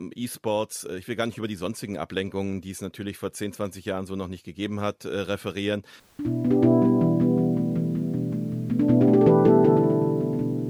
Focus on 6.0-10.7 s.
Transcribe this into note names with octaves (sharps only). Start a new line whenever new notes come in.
D4
B2 B3 E4
B3
D4 G4
B2 B3 E4
G3 B3
E3
G3 B3
E3
A3
E3
G3 B3
B2 D4
A3
B2
A3 B3
D4
B2 B3 E4
D4 G4
A3
D4 G4
A4
E3 G4 B4
G3 B3 E4 A4
D3 E4 A4
B3 E4
A3
D4
D3
B3
B3
B2 D4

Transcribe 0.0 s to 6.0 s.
E-Sports, äh, ich will gar nicht über die sonstigen Ablenkungen, die es natürlich vor 10, 20 Jahren so noch nicht gegeben hat, äh, referieren.